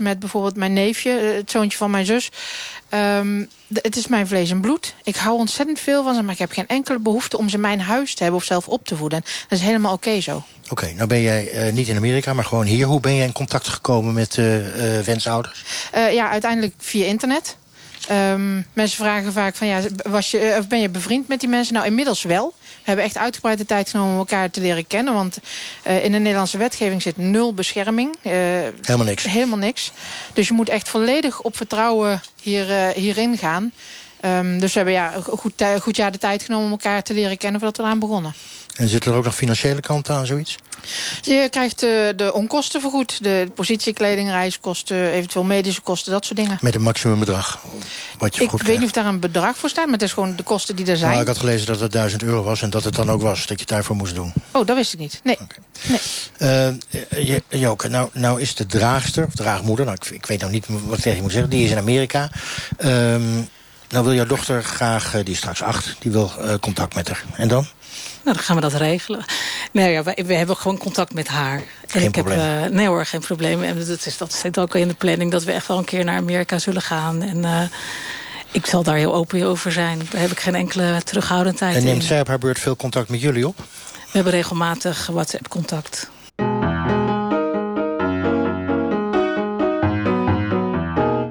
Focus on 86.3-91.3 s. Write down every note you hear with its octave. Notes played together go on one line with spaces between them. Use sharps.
B2 G#3
E2
B2 G#3
G#3
D#4 A#4
G#3
D#4 A#4
F#2
E3 A#3 C#4
F#2
E3 A#3 C#4
G#3
D#4 F#4
G#3
D#4 F#4
G#2
F#3 B3
G#2
F#3 B3
E2
B2 A#3 D#4 G#4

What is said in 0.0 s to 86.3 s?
met bijvoorbeeld mijn neefje, het zoontje van mijn zus. Um, het is mijn vlees en bloed. Ik hou ontzettend veel van ze, maar ik heb geen enkele behoefte... om ze in mijn huis te hebben of zelf op te voeden. Dat is helemaal oké okay zo. Oké, okay, nou ben jij uh, niet in Amerika, maar gewoon hier. Hoe ben jij in contact gekomen met uh, uh, wensouders? ja, uiteindelijk via internet. Um, mensen vragen vaak van ja, was je, of ben je bevriend met die mensen? Nou, inmiddels wel. We hebben echt uitgebreid de tijd genomen om elkaar te leren kennen. Want uh, in de Nederlandse wetgeving zit nul bescherming. Uh, helemaal niks. Helemaal niks. Dus je moet echt volledig op vertrouwen hier, uh, hierin gaan. Um, dus we hebben ja, goed, goed jaar de tijd genomen om elkaar te leren kennen voordat we eraan begonnen. En zit er ook nog financiële kant aan, zoiets? Je krijgt de, de onkosten vergoed. De positiekleding, reiskosten, eventueel medische kosten, dat soort dingen. Met een maximumbedrag? Wat je ik weet niet of daar een bedrag voor staat, maar het is gewoon de kosten die er zijn. Nou, ik had gelezen dat het 1000 euro was en dat het dan ook was dat je het daarvoor moest doen. Oh, dat wist ik niet. Nee. Okay. nee. Uh, Joke, nou, nou is de draagster, of draagmoeder... Nou, ik, ik weet nou niet wat ik tegen je moet zeggen, die is in Amerika... Um, nou wil jouw dochter graag, die is straks acht, die wil uh, contact met haar. En dan? Nou, dan gaan we dat regelen. Nee, ja, we, we hebben gewoon contact met haar. Geen en ik probleem. Heb, uh, nee hoor, geen probleem. En dat, is, dat zit ook al in de planning dat we echt wel een keer naar Amerika zullen gaan. En uh, ik zal daar heel open over zijn. Daar heb ik geen enkele terughoudendheid in. En neemt in. zij op haar beurt veel contact met jullie op? We hebben regelmatig WhatsApp-contact.